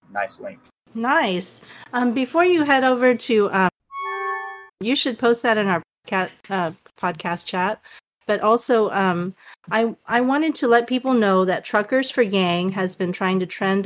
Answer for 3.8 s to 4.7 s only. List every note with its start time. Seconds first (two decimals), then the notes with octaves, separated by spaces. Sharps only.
3.94 C#6
3.99 G4
4.04 A5
4.09 G5
4.14 G#4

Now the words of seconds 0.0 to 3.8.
nice link. Nice. Um, before you head over to, um,